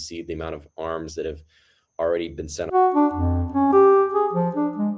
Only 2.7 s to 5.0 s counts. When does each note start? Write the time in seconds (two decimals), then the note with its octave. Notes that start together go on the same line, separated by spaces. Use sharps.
2.72 F#4
2.94 D4
3.14 F2
3.52 C#4
3.72 G4
4.13 G#4
4.33 F3
4.55 D4
4.77 G#3